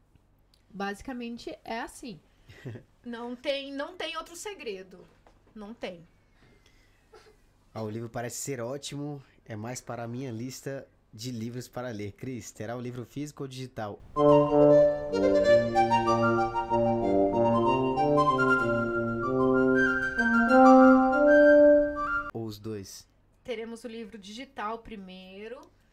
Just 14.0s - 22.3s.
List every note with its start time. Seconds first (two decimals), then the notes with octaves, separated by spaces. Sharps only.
14.16 D3 C6
14.28 C6
14.32 A#5
14.48 D3 A#4
14.59 C5
14.69 D5
15.12 G2 A#4
15.22 C5
15.33 D5
15.43 A#2 D5
15.75 A#2 G5
15.91 A#5
16.06 A#2 D6
16.23 F6
16.38 G5
16.54 A#5
16.70 A#2 A#5
16.85 G5
17.02 G2 F5
17.33 A#2 A#5
17.43 A#5
17.54 C6
17.65 C3 A#5
17.96 D3 G5
18.17 C6
18.27 C3 C6
18.38 F6
18.48 F6
18.59 A#2 F6
18.76 F6
18.91 A#2 F6
19.07 F6
19.22 C3 D6
19.39 C6
19.54 F6
19.75 G6
19.87 F6
20.02 G6
20.18 A#3 G6
20.33 F6
20.49 C4 F6
20.65 D6
20.81 F6
21.12 D4 F6
21.28 G6
21.96 D6
22.07 F6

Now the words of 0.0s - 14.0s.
Basicamente é assim. não tem, não tem outro segredo. Não tem. Ah, o livro parece ser ótimo. É mais para a minha lista de livros para ler. Cris, terá o livro físico ou digital?